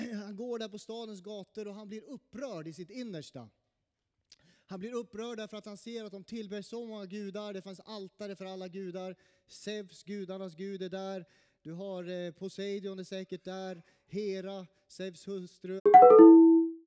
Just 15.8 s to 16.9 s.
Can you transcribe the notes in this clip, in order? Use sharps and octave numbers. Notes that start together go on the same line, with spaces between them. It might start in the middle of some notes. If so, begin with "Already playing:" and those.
G#4
F#5
B4
A4
E4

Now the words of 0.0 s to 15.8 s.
han går där på stadens gator och han blir upprörd i sitt innersta. Han blir upprörd därför att han ser att de tillber så många gudar. Det fanns altare för alla gudar. Zeus, gudarnas gud, är där. Du har eh, Poseidon är säkert där. Hera, Zeus hustru.